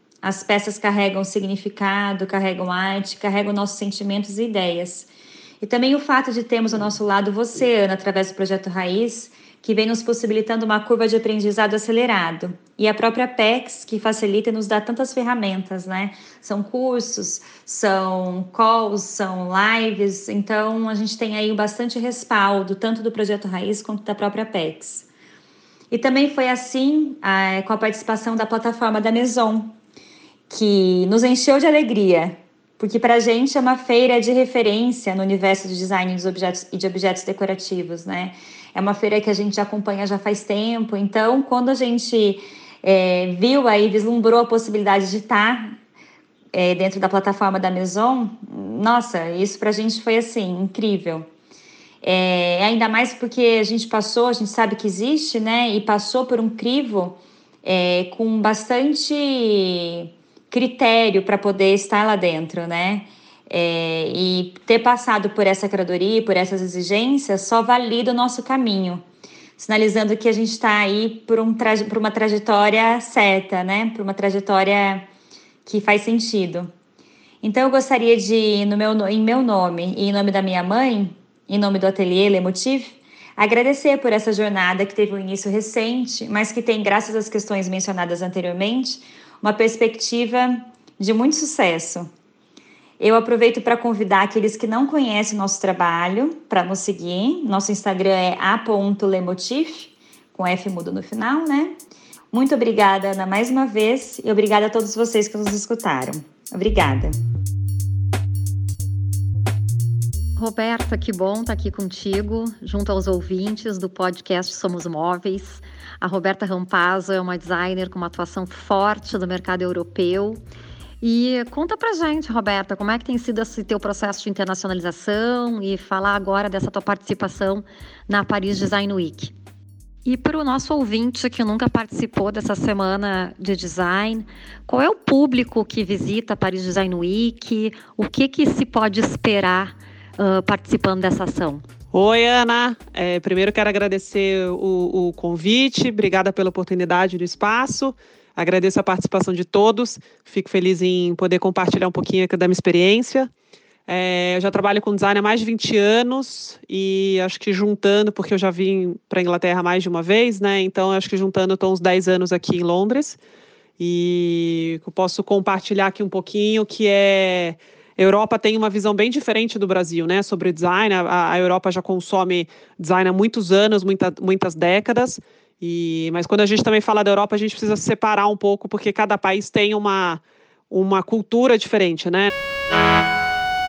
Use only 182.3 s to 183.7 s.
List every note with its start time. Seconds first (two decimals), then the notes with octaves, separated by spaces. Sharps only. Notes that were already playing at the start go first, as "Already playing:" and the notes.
Already playing: C#5
182.70 E2 E3 G#3 F#5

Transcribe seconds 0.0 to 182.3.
As peças carregam significado, carregam arte, carregam nossos sentimentos e ideias. E também o fato de termos ao nosso lado você, Ana, através do projeto Raiz, que vem nos possibilitando uma curva de aprendizado acelerado. E a própria PEX, que facilita e nos dá tantas ferramentas, né? São cursos, são calls, são lives. Então, a gente tem aí bastante respaldo, tanto do projeto Raiz quanto da própria PEX. E também foi assim ah, com a participação da plataforma da Maison, que nos encheu de alegria, porque para a gente é uma feira de referência no universo do design dos objetos e de objetos decorativos, né? É uma feira que a gente acompanha já faz tempo. Então, quando a gente é, viu aí, vislumbrou a possibilidade de estar é, dentro da plataforma da Maison, nossa, isso para a gente foi assim, incrível. É, ainda mais porque a gente passou, a gente sabe que existe, né? E passou por um crivo é, com bastante critério para poder estar lá dentro, né? É, e ter passado por essa curadoria, por essas exigências, só valida o nosso caminho, sinalizando que a gente está aí por, um por uma trajetória certa, né? Por uma trajetória que faz sentido. Então, eu gostaria de, no meu, em meu nome e em nome da minha mãe, em nome do Ateliê Lemotiv, agradecer por essa jornada que teve um início recente, mas que tem, graças às questões mencionadas anteriormente, uma perspectiva de muito sucesso. Eu aproveito para convidar aqueles que não conhecem nosso trabalho para nos seguir. Nosso Instagram é a.lemotif, com F mudo no final, né? Muito obrigada, Ana, mais uma vez, e obrigada a todos vocês que nos escutaram. Obrigada. Roberta, que bom estar aqui contigo, junto aos ouvintes do podcast Somos Móveis. A Roberta Rampazzo é uma designer com uma atuação forte no mercado europeu. E conta pra gente, Roberta, como é que tem sido esse teu processo de internacionalização e falar agora dessa tua participação na Paris Design Week. E para o nosso ouvinte que nunca participou dessa semana de design, qual é o público que visita a Paris Design Week? O que, que se pode esperar uh, participando dessa ação? Oi, Ana. É, primeiro quero agradecer o, o convite, obrigada pela oportunidade do espaço. Agradeço a participação de todos. Fico feliz em poder compartilhar um pouquinho aqui da minha experiência. É, eu já trabalho com design há mais de 20 anos e acho que juntando, porque eu já vim para a Inglaterra mais de uma vez, né? Então acho que juntando estou uns 10 anos aqui em Londres e eu posso compartilhar aqui um pouquinho que é Europa tem uma visão bem diferente do Brasil, né, sobre design. A, a Europa já consome design há muitos anos, muita, muitas décadas. E, mas quando a gente também fala da Europa, a gente precisa separar um pouco, porque cada país tem uma uma cultura diferente, né?